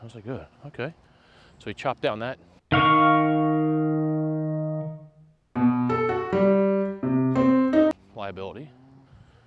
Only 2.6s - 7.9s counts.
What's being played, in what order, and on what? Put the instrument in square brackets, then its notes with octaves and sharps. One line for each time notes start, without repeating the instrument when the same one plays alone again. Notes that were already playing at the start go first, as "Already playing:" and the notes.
[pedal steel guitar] D#3 F5 C#6
[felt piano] B2
A4
F#4
G3
C3
C4
D#4